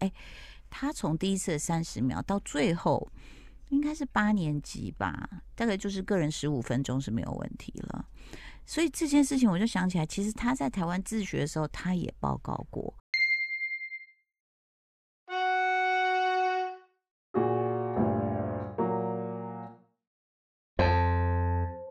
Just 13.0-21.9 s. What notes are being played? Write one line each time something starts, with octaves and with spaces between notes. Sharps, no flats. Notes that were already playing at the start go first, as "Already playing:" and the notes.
C7
F#4 F#5
A#2 F#4 G#4
D2 G2 A#2
A#2 F#3 A#3
F2 C5 A5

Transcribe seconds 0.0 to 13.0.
哎。他从第一次的三十秒到最后，应该是八年级吧，大概就是个人十五分钟是没有问题了。所以这件事情我就想起来，其实他在台湾自学的时候，他也报告过。